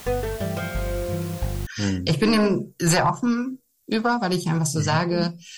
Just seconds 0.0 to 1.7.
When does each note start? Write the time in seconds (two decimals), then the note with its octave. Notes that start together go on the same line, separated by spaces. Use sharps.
0.06 G1 B3
0.23 A3
0.40 G2 E3 G3
0.57 F3
0.74 G1
1.08 G2 E3
1.41 G1